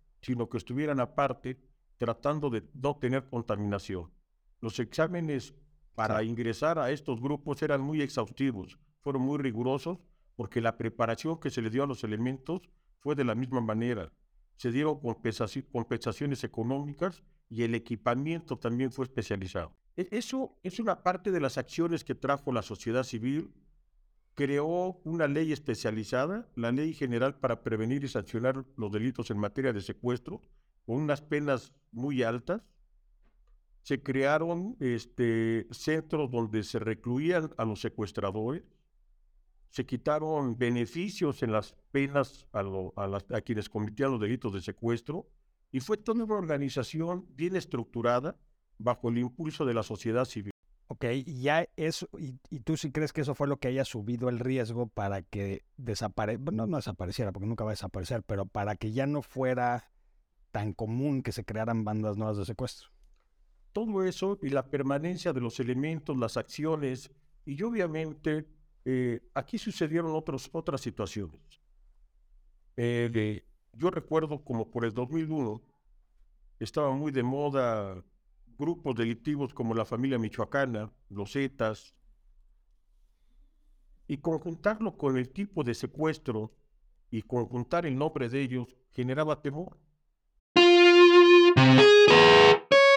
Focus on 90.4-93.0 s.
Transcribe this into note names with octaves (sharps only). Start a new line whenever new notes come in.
F4
C3
G#4
G#4 B4
C#5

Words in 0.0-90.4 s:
sino que estuvieran aparte tratando de no tener contaminación. Los exámenes para ingresar a estos grupos eran muy exhaustivos, fueron muy rigurosos, porque la preparación que se le dio a los elementos fue de la misma manera se dieron compensaciones económicas y el equipamiento también fue especializado. E, eso es una parte de las acciones que trajo la sociedad civil. Creó una ley especializada, la Ley General para Prevenir y Sancionar los Delitos en Materia de Secuestro, con unas penas muy altas. Se crearon este, centros donde se recluían a los secuestradores se quitaron beneficios en las penas a, a, quienes cometían los delitos de secuestro y fue toda una organización bien estructurada bajo el impulso de la sociedad civil. Ok, ya eso, y, tú sí crees que eso fue lo que haya subido el riesgo para que desapareciera, no, no desapareciera, porque nunca va a desaparecer, pero para que ya no fuera tan común que se crearan bandas nuevas de secuestro. Todo eso y la permanencia de los elementos, las acciones, y obviamente eh, aquí sucedieron otros, otras situaciones. Eh, yo recuerdo como por el 2001 estaban muy de moda grupos delictivos como la familia michoacana, los Zetas, y conjuntarlo con el tipo de secuestro y conjuntar el nombre de ellos generaba temor.